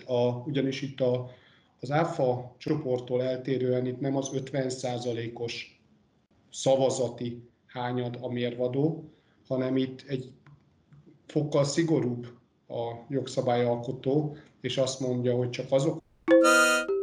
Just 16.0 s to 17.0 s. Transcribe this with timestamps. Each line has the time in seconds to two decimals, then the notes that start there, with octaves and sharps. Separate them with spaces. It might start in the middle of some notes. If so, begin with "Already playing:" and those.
16.28 E4 C5
16.44 B3 D#5 F6
16.88 G4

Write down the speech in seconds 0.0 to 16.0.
a, ugyanis itt a, az ÁFA csoporttól eltérően itt nem az 50%-os szavazati hányad a mérvadó, hanem itt egy fokkal szigorúbb a jogszabályalkotó, és azt mondja, hogy csak azok